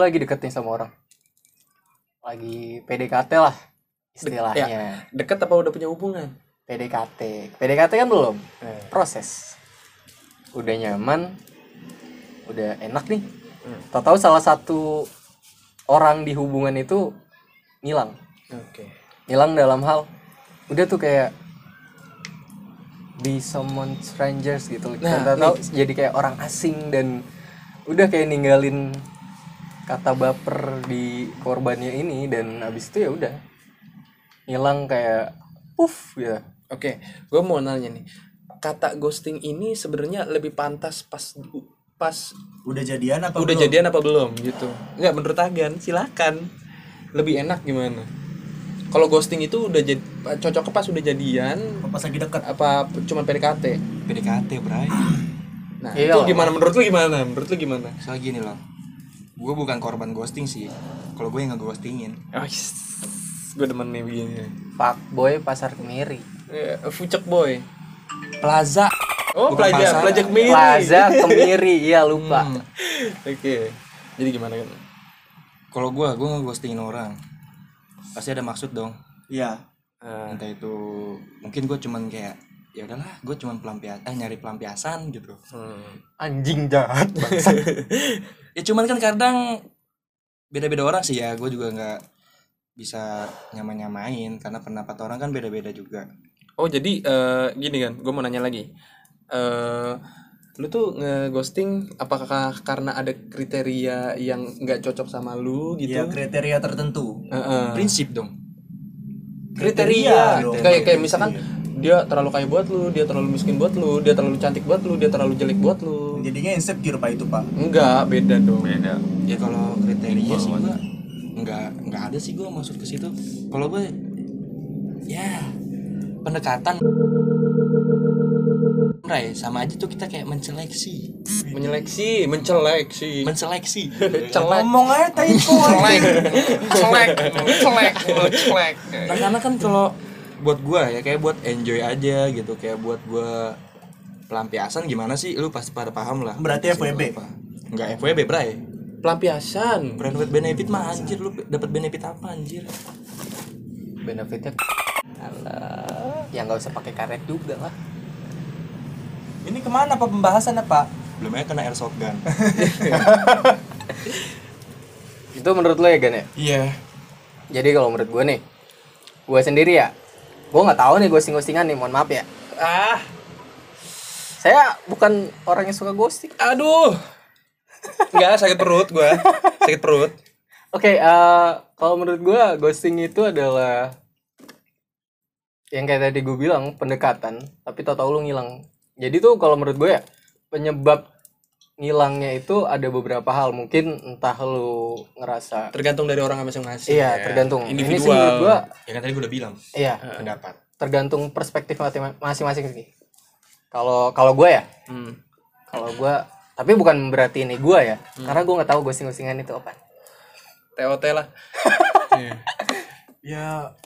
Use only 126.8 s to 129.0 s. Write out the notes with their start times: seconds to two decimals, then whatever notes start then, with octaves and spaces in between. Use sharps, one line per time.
126.81 D#3 G3 A#3 A4 A#4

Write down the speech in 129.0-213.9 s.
Ray. Sama aja tuh kita kayak menyeleksi. Menyeleksi menceleksi. Menseleksi celek. Ngomong aja tai kok. celek. Celek. Celek. Celek. Nah karena kan kalau buat gua ya kayak buat enjoy aja gitu. Kayak buat gua pelampiasan gimana sih? Lu pasti pada paham lah. Berarti FWB? apa. enggak FWB bray. Pelampiasan. Brand with benefit mah anjir. Lu dapat benefit apa anjir? Benefitnya Alah, ya nggak usah pakai karet juga lah. Ini ke mana Pak pembahasan Pak? belum aja kena airsoft gun Itu menurut lo ya Gan ya? iya Jadi kalau menurut gue nih, gue sendiri ya, gue nggak tahu nih ghosting-ghostingan nih, mohon maaf ya. ah Saya bukan orang yang suka ghosting. aduh Enggak, sakit perut gua. Sakit perut. Oke, eh, kalau menurut gue ghosting itu adalah yang kayak tadi gue bilang pendekatan, tapi tahu-tahu lu ngilang. Jadi tuh kalau menurut gue ya penyebab ngilangnya itu ada beberapa hal. Mungkin entah lu ngerasa, Tergantung dari orang masing-masing. iya ya. tergantung. Ini sih Individual. menurut gue, ya kan tadi gua udah bilang iya pendapat tergantung perspektif mati- masing-masing sih. Kalau kalau gue ya, Hmm. kalau gue, tapi bukan berarti ini gue ya, karena gue nggak tahu ghosting-ghostingan itu apa. TOT lah. Iya. Ya